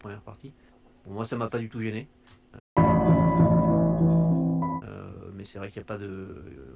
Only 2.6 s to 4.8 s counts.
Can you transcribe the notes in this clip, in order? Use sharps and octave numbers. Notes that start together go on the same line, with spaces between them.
A1 B5
A1
A1
E3
E3
C4
B5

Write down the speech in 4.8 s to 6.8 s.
Mais c'est vrai qu'il n'y a pas de,